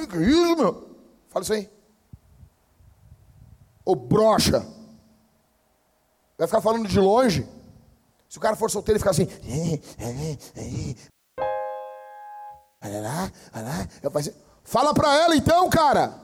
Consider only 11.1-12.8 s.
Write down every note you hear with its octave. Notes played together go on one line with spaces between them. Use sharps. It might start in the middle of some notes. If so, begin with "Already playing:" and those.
C5 D#5 G#5